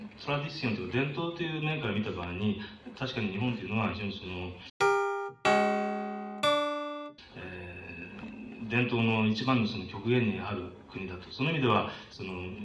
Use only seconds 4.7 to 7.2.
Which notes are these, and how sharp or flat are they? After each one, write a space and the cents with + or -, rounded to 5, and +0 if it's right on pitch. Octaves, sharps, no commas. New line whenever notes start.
G4 +30 A#4 +0
G#3 +0 C#4 +0 F#4 +40
D4 +0 D6 -30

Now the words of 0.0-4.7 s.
トラディションというか伝統という面から見た場合に、確かに日本というのは非常にその、